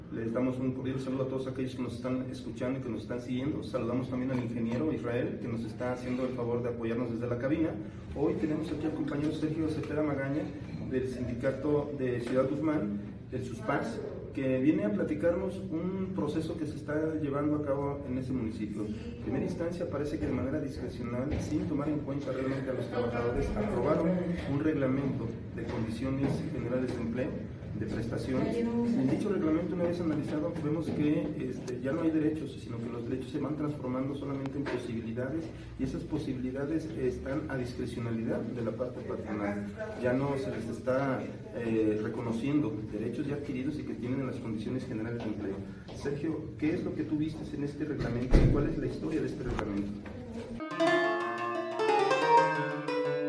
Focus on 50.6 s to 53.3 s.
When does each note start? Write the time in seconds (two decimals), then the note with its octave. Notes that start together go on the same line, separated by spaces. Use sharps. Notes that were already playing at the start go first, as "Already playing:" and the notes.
Already playing: D#4
50.71 F3
50.80 E4
50.87 C#4 F4
51.04 A2
51.20 A#2
51.38 A#2
51.55 E4
51.71 A#2
51.79 A4
51.88 F#3 G#4
51.99 G4
52.05 F#3
52.10 C5
52.21 D#3 A#4
52.37 D#3 C5
52.55 D3
52.71 D3
52.88 D3 B4
53.05 D3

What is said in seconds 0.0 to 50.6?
Les damos un cordial saludo a todos aquellos que nos están escuchando y que nos están siguiendo. Saludamos también al ingeniero Israel que nos está haciendo el favor de apoyarnos desde la cabina. Hoy tenemos aquí al compañero Sergio Cepeda Magaña del sindicato de Ciudad Guzmán, del SUSPAS, que viene a platicarnos un proceso que se está llevando a cabo en ese municipio. En primera instancia parece que de manera discrecional, sin tomar en cuenta realmente a los trabajadores, aprobaron un reglamento de condiciones generales de empleo de prestaciones. En dicho reglamento, una vez analizado, vemos que este, ya no hay derechos, sino que los derechos se van transformando solamente en posibilidades y esas posibilidades están a discrecionalidad de la parte patronal. Ya no se les está eh, reconociendo derechos ya adquiridos y que tienen las condiciones generales de empleo. Sergio, ¿qué es lo que tú viste en este reglamento y cuál es la historia de este reglamento?